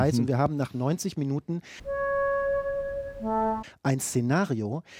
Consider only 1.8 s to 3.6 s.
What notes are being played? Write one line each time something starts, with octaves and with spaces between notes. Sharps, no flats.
C#5
A3